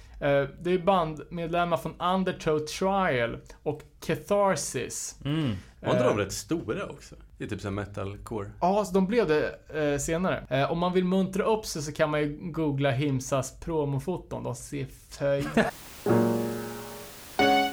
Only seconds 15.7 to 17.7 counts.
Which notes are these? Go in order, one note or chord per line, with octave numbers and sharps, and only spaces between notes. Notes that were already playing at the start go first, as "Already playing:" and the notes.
A#2 F#3 G#3
G#3 C#4 F#5